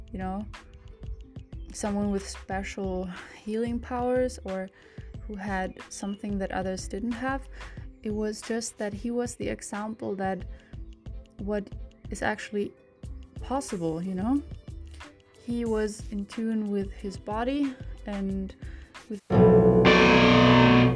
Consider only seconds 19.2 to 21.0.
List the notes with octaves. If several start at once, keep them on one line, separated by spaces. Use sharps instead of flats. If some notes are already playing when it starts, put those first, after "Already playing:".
F1 B1 A2
B2 D5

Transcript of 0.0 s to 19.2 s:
you know, someone with special healing powers or who had something that others didn't have. It was just that he was the example that what is actually possible, you know? He was in tune with his body and with